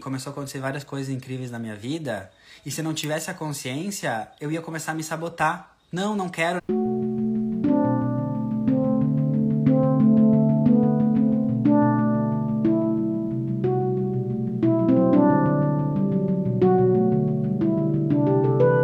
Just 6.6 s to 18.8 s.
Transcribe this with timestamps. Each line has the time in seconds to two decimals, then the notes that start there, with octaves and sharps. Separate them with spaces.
6.69 A3 F#4
6.85 C3
7.02 A3
7.18 A3
7.35 A3
7.52 F#3
7.64 D4
7.68 A3 C4
7.85 B2
8.02 B2
8.18 D3
8.35 A3
8.51 A3
8.68 D3 C4
8.84 A3
9.01 D3
9.18 D3
9.34 A3
9.50 D3
9.66 D3 C4
9.83 D3
10.00 A3
10.17 A3
10.33 D3
10.49 D3
10.66 A3 B3
10.83 D3
11.00 A3
11.15 A3 C4
11.32 A3
11.49 B2
11.65 A3 D4
11.82 B2
11.99 A3
12.14 D3
12.32 D3
12.48 A3
12.65 F#3 E4
12.82 A3
12.97 F#3
13.14 G3
13.31 C3
13.48 G3
13.64 C3 F#4
13.81 G3
13.97 G3
14.13 B2
14.30 A3
14.47 F#3
14.63 B2 E4
14.79 F#3
14.89 C4
14.97 F#3
15.13 G3 D4
15.30 D3
15.46 D3
15.62 D3
15.79 D3
15.96 G3
16.12 F#3
16.28 F#3
16.45 B2
16.62 F#3 F#4
16.78 B2
16.95 A3
17.12 D3
17.28 D3
17.44 G3
17.61 G3 E4
17.78 D3
17.94 D3
18.10 C3 D4
18.27 C3 G4
18.43 C3 A4
18.60 E3 B4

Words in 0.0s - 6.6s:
começou a acontecer várias coisas incríveis na minha vida, e se eu não tivesse a consciência, eu ia começar a me sabotar. Não, não quero,